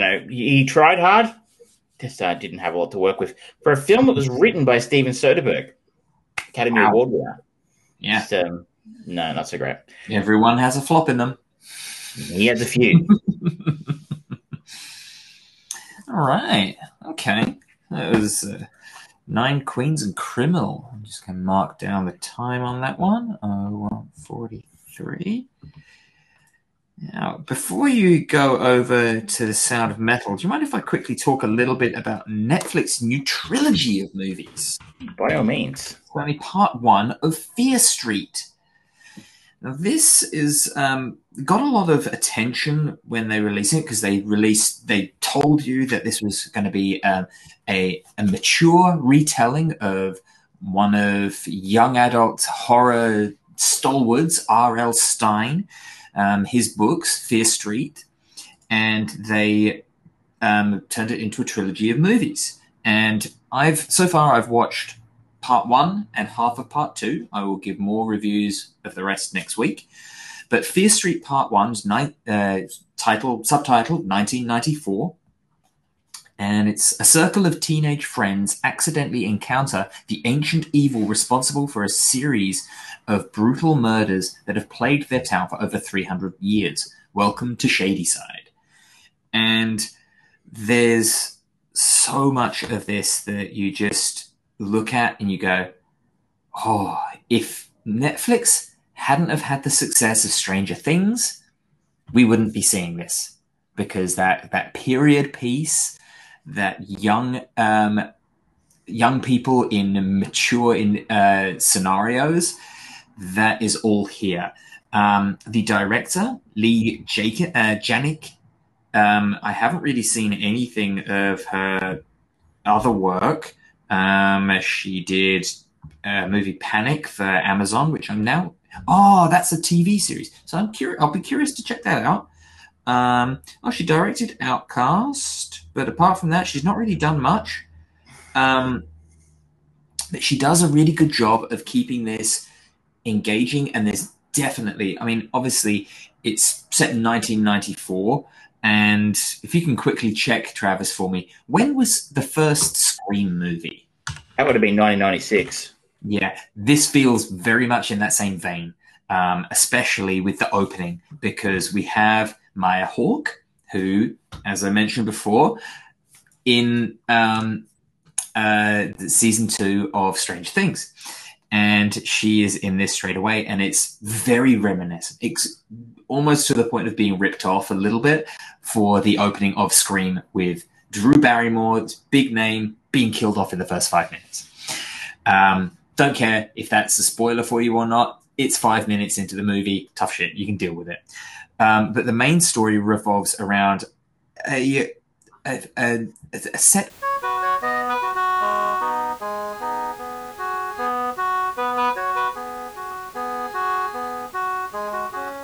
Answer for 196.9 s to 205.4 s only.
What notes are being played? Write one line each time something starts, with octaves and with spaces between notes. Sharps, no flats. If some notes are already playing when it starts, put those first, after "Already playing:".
C#5
F#4 B4
C#5
B3 D#5
B4
F#4
F#4
G#3
B3 D#4
G#3 G#4
B3 D#4
B3
F#4
B3
F#4
B3 B4
B4
F#4 C#5
B4
B3 G#4
F#4
B3 G#4
F#4
B3
F#4
G#3 G#4
F#4
C#4 F#4 G#4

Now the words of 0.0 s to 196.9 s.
know, he, he tried hard. Just uh, didn't have a lot to work with for a film that was written by Steven Soderbergh, Academy Wow. Award winner. yeah, Just, um, no, not so great. everyone has a flop in them. He has a few. All right, okay. That was uh, Nine Queens and Criminal. I'm just going to mark down the time on that one. Oh, 143. Now, before you go over to the Sound of Metal, do you mind if I quickly talk a little bit about Netflix's new trilogy of movies? By all means. It's only part one of Fear Street. Now, this is um, got a lot of attention when they released it because they released, they told you that this was going to be um, a, a mature retelling of one of young adult horror stalwarts, R.L. Stine, um, his books, Fear Street, and they um, turned it into a trilogy of movies. And I've so far I've watched part one and half of part two. I will give more reviews of the rest next week. But Fear Street Part One's ni- uh, title subtitled 1994, and it's a circle of teenage friends accidentally encounter the ancient evil responsible for a series of brutal murders that have plagued their town for over 300 years. Welcome to Shadyside. And there's so much of this that you just look at and you go, oh, if Netflix hadn't have had the success of Stranger Things, we wouldn't be seeing this because that that period piece, that young um, young people in mature in uh, scenarios, that is all here. Um, the director Leigh Jake, uh, Janiak, um, I haven't really seen anything of her other work. Um, she did a movie Panic for Amazon, which I'm now. Oh, that's a TV series. So I'm curious. I'll be curious to check that out. Um, oh, she directed Outcast, but apart from that, she's not really done much. Um, but she does a really good job of keeping this engaging, and there's definitely. I mean, obviously, it's set in 1994. And if you can quickly check, Travis, for me, when was the first Scream movie? That would have been 1996. Yeah, this feels very much in that same vein, um, especially with the opening, because we have Maya Hawke, who, as I mentioned before, in um, uh, season two of Strange Things. And she is in this straight away, and it's very reminiscent. It's almost to the point of being ripped off a little bit for the opening of Scream with Drew Barrymore's big name being killed off in the first five minutes. Um, don't care if that's a spoiler for you or not. It's five minutes into the movie. Tough shit. You can deal with it. Um, but the main story revolves around a, a, a, a set